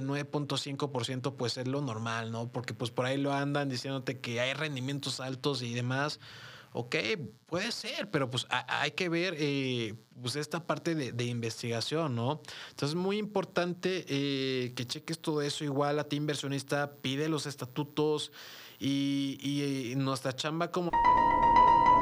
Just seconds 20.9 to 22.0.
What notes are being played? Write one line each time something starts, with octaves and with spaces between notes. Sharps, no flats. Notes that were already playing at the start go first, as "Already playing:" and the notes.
A#5
B5
A#5
B5
A#5
B5
A#5
B5